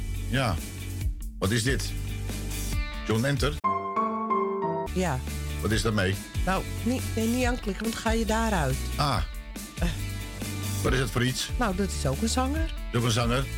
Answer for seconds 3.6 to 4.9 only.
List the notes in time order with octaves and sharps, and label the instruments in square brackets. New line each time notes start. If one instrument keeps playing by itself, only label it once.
[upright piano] G2 C6
A3 C#6
G3 C6
E3 A#5